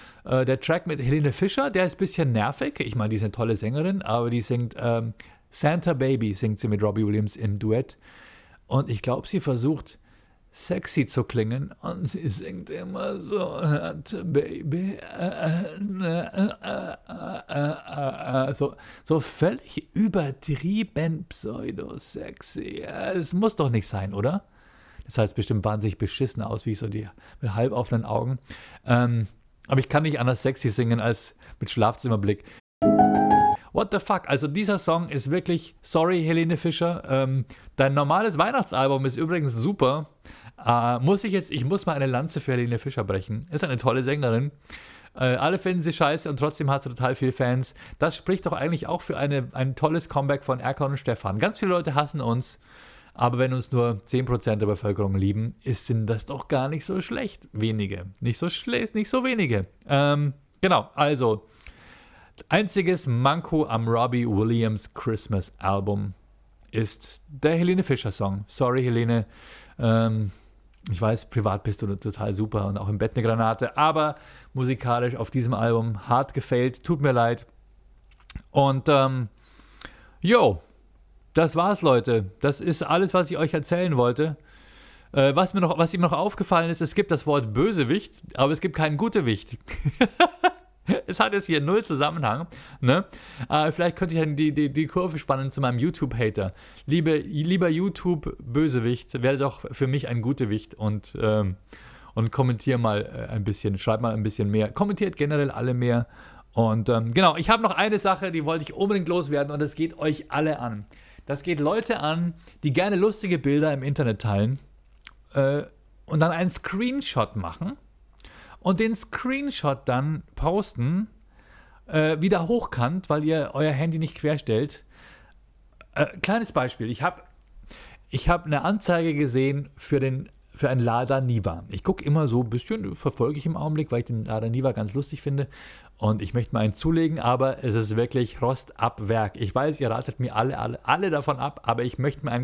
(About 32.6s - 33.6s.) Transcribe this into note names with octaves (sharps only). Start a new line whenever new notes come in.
D#3 G#3 C4 E5
F#5
G5
G#5